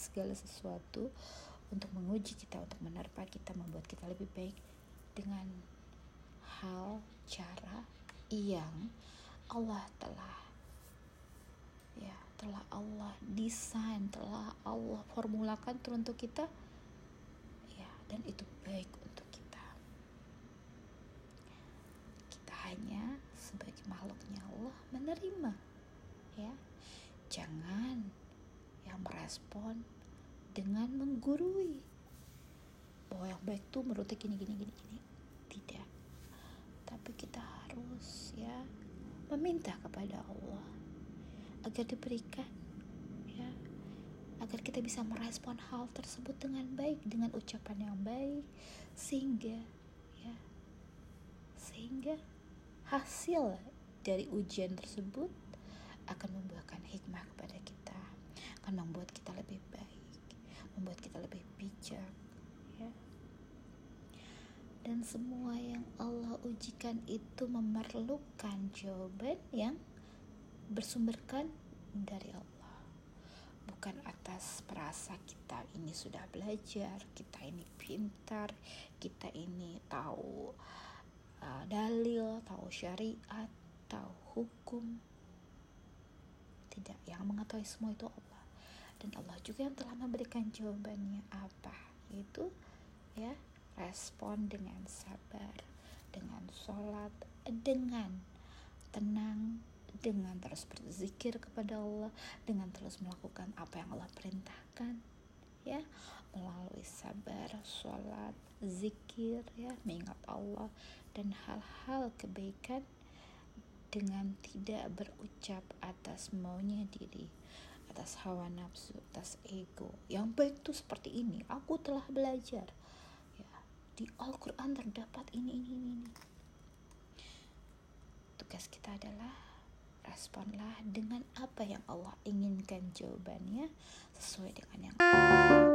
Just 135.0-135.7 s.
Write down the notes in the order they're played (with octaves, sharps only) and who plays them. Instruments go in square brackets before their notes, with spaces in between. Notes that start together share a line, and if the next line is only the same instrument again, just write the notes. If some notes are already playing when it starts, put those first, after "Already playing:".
Already playing: [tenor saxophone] F4
[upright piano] D2
D2
D4